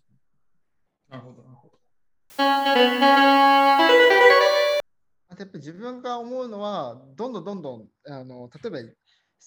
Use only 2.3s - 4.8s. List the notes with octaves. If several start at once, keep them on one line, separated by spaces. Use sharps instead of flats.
C#4
C#4
B3
C#4
C#4
E4
B4
B4
G4
B4
C#5
D5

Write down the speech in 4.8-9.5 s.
あとやっぱり自分が思うのは、どんどんどんどん、あの例えば